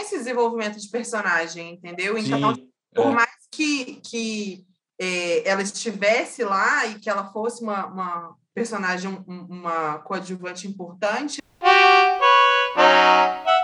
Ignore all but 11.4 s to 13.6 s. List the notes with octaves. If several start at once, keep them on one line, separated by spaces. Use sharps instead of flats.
F#4 G4
B4 C#5
F#3 C#4 D#4
E5 F#5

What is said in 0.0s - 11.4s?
esse desenvolvimento de personagem, entendeu? Então, Sim, por é. mais que, que é, ela estivesse lá e que ela fosse uma, uma personagem, um, uma coadjuvante importante,